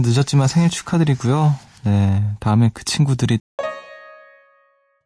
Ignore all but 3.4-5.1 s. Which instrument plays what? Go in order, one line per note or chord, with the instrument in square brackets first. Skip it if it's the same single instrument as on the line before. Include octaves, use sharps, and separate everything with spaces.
[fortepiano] C#5 D#5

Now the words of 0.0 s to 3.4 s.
늦었지만 생일 축하드리고요. 네 다음에 그 친구들이